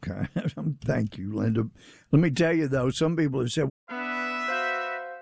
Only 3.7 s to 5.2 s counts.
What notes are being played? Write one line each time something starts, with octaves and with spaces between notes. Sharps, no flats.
B3 D4 B4 E5
F#4 C5 F5 G6